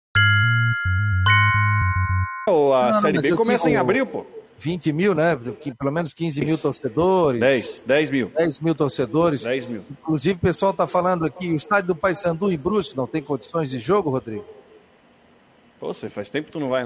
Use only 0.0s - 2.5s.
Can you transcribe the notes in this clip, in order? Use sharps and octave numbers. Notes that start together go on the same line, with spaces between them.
G#2 F6 G#6 C7 F#7
A#2
F#2
G#2
F#2
G#2 C6 F#6 A#6 C#7
G#2
F#2
F#2
F#2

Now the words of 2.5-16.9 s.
A não, Série B começa em abril, pô. 20 mil, né? Pelo menos 15 mil torcedores. 10, 10 mil. 10 mil torcedores. 10 mil. Inclusive, o pessoal está falando aqui, o estádio do Paysandu em Brusque não tem condições de jogo, Rodrigo? Você faz tempo que tu não vai.